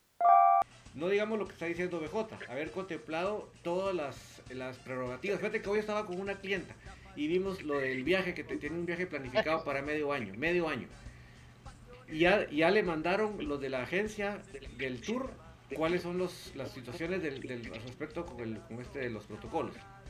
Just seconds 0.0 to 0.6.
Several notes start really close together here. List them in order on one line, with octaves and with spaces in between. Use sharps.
F5 D6 G5